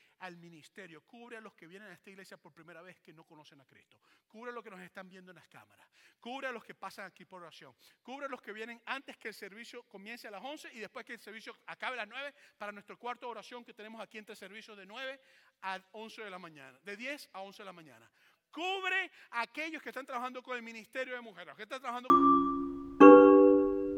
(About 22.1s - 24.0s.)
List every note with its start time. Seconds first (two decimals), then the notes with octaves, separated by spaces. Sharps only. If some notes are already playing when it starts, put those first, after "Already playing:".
Already playing: C#4 F4 D6
23.00 D4 G4 B4 C#6